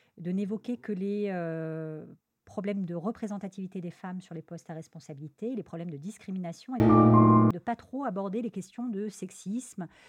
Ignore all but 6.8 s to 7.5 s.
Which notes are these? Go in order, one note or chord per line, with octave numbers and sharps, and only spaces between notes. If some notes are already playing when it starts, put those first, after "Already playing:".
Already playing: A#2 A3 D#4
D6
C6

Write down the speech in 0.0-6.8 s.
de n'évoquer que les euh, problèmes de représentativité des femmes sur les postes à responsabilité, les problèmes de discrimination et